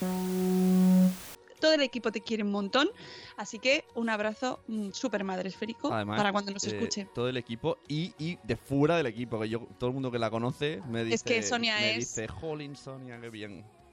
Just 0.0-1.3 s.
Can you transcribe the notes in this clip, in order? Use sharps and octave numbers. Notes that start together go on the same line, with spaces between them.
F#3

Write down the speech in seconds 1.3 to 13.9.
todo el equipo te quiere un montón. Así que un abrazo mm, súper madre esférico Además, para cuando nos eh, escuche. todo el equipo y, y de fuera del equipo, que yo, todo el mundo que la conoce me dice... Es que Sonia me es- dice, jolín, Sonia, qué bien.